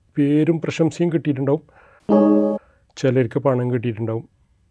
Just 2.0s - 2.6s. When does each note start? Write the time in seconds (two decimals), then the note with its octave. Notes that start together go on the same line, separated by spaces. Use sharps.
2.09 G#3 D#4 G#4 C#5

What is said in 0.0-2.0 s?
പേരും പ്രശംസയും കിട്ടിയിട്ടുണ്ടാവും